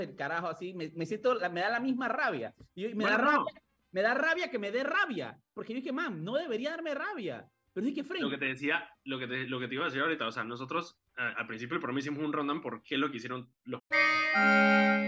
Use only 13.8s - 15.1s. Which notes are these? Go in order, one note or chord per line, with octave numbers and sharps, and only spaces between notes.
D#4 D5 D#5 A#6 C7 C#7
G#3 C#4 G5 F6